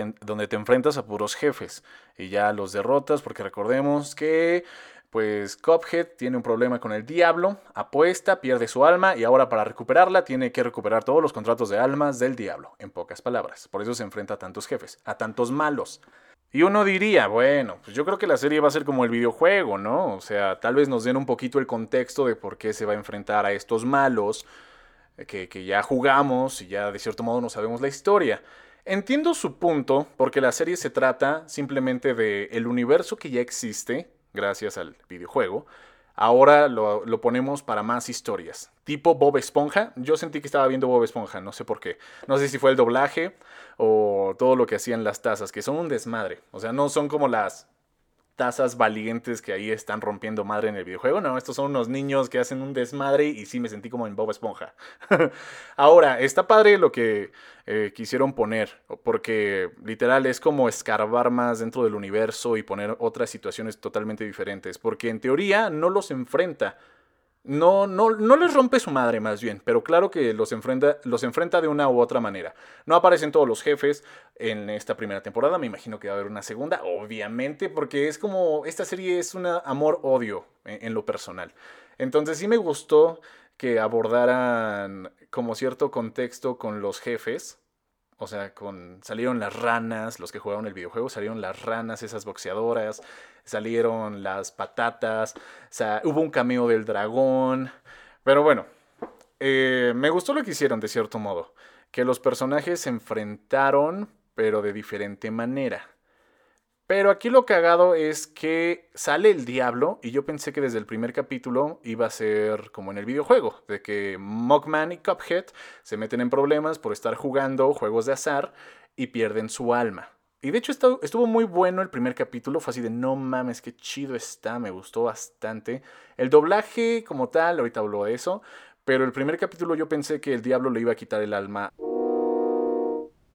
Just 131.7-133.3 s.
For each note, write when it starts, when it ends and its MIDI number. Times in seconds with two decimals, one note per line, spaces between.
131.81 133.02 59
131.81 133.02 63
131.81 133.02 65
131.81 133.02 66
131.81 133.02 70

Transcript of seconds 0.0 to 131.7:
donde te enfrentas a puros jefes y ya los derrotas, porque recordemos que pues Cuphead tiene un problema con el diablo, apuesta, pierde su alma y ahora para recuperarla tiene que recuperar todos los contratos de almas del diablo, en pocas palabras. Por eso se enfrenta a tantos jefes, a tantos malos. Y uno diría, bueno, pues yo creo que la serie va a ser como el videojuego, ¿no? O sea, tal vez nos den un poquito el contexto de por qué se va a enfrentar a estos malos, eh, que, que ya jugamos y ya de cierto modo no sabemos la historia. Entiendo su punto, porque la serie se trata simplemente de el universo que ya existe, gracias al videojuego. Ahora lo, ponemos para más historias. Tipo Bob Esponja. Yo sentí que estaba viendo Bob Esponja, no sé por qué. No sé si fue el doblaje o todo lo que hacían las tazas, que son un desmadre. O sea, no son como las tazas valientes que ahí están rompiendo madre en el videojuego. No, estos son unos niños que hacen un desmadre y sí me sentí como en Bob Esponja. Ahora, está padre lo que eh, quisieron poner, porque literal es como escarbar más dentro del universo y poner otras situaciones totalmente diferentes, porque en teoría no los enfrenta no, no, no les rompe su madre más bien, pero claro que los enfrenta, los enfrenta de una u otra manera. No aparecen todos los jefes en esta primera temporada, me imagino que va a haber una segunda, obviamente, porque es como, esta serie es un amor-odio en, en lo personal. Entonces sí me gustó que abordaran como cierto contexto con los jefes, o sea, con salieron las ranas, los que jugaron el videojuego, salieron las ranas, esas boxeadoras, salieron las patatas, o sea, hubo un cameo del dragón. Pero bueno, eh, me gustó lo que hicieron de cierto modo, que los personajes se enfrentaron, pero de diferente manera. Pero aquí lo cagado es que sale el diablo y yo pensé que desde el primer capítulo iba a ser como en el videojuego, de que Mockman y Cuphead se meten en problemas por estar jugando juegos de azar y pierden su alma. Y de hecho estuvo muy bueno el primer capítulo, fue así de no mames, qué chido está, me gustó bastante. El doblaje como tal, ahorita hablo de eso, pero el primer capítulo yo pensé que el diablo le iba a quitar el alma